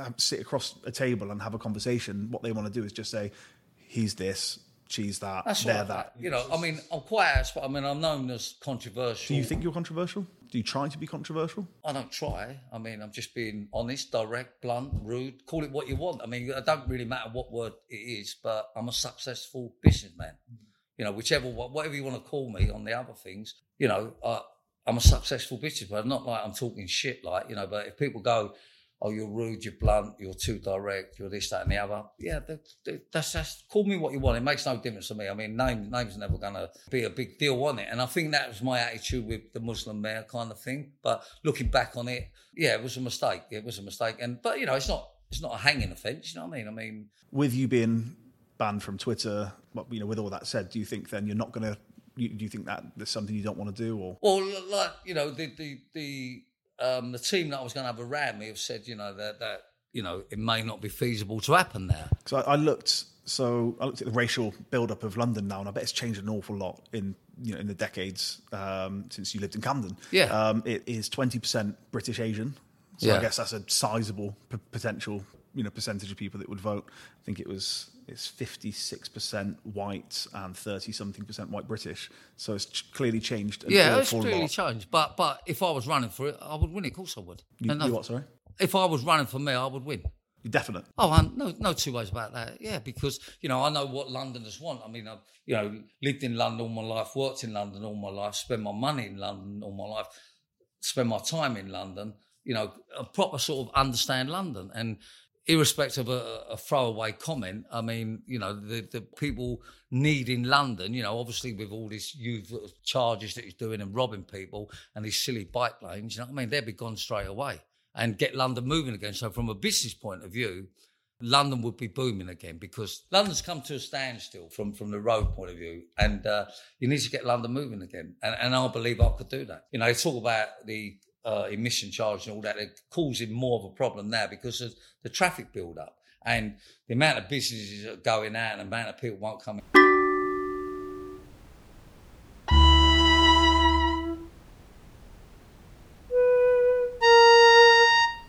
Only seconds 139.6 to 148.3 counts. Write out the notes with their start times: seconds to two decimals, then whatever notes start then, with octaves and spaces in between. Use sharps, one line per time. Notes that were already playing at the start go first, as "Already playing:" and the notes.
139.74 D4 F#4 D6 A6 B6
142.51 D2 E4 B5
146.11 B4
147.02 A#4 A#5